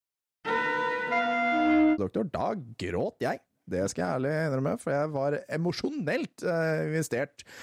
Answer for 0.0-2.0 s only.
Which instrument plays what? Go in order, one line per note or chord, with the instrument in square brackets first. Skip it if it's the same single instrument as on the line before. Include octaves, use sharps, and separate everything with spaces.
[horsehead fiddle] A#4 B4
[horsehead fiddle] B3 [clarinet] F5
[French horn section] D#4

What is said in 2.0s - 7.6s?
doktor. Da gråt jeg. Det skal jeg ærlig innrømme, for jeg var emosjonelt eh, investert